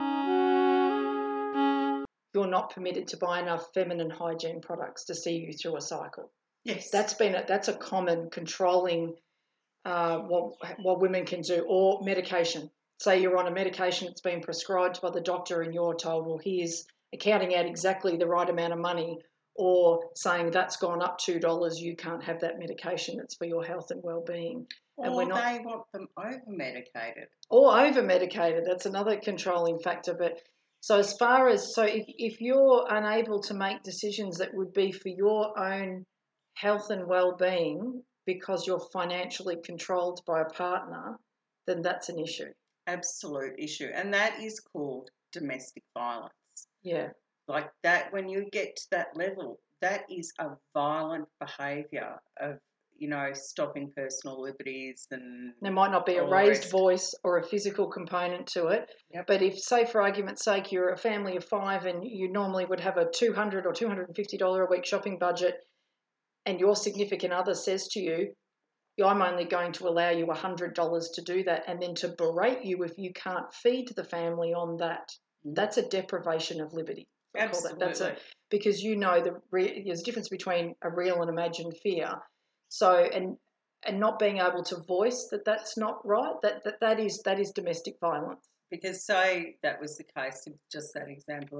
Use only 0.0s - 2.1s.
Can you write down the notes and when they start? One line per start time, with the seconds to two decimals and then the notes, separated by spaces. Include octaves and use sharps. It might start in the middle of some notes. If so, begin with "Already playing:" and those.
Already playing: C#4 D#4
0.25 F#4
0.90 G#4
1.54 C#4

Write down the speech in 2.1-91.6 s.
you're not permitted to buy enough feminine hygiene products to see you through a cycle Yes. that's been a, that's a common controlling uh, what what women can do or medication say you're on a medication that's been prescribed by the doctor and you're told well here's accounting out exactly the right amount of money or saying that's gone up two dollars you can't have that medication it's for your health and well-being and or we're not- they want them over medicated. or over medicated that's another controlling factor but so as far as so if, if you're unable to make decisions that would be for your own health and well-being because you're financially controlled by a partner then that's an issue Absolute issue. And that is called domestic violence. yeah Like that, when you get to that level, that is a violent behaviour of, you know, stopping personal liberties and There might not be a raised rest. voice or a physical component to it. Yep. But if, say, for argument's sake, you're a family of five and you normally would have a 200 or $250 a week shopping budget, and your significant other says to you, I'm only going to allow you $100 to do that, and then to berate you if you can't feed the family on that. Mm. That's a deprivation of liberty. I call that. absolutely. That's a because you know the re- there's a difference between a real and imagined fear. So and and not being able to voice that that's not right. That that, that is that is domestic violence. Because say that was the case of just that example